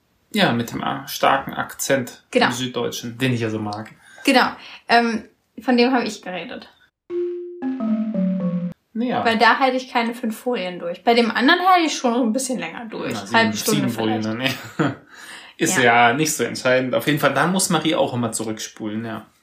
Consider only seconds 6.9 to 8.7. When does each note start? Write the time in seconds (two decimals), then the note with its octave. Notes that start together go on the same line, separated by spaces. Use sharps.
7.10 F4
7.62 C4
7.80 A3
7.88 G#3
8.14 F#3
8.40 F3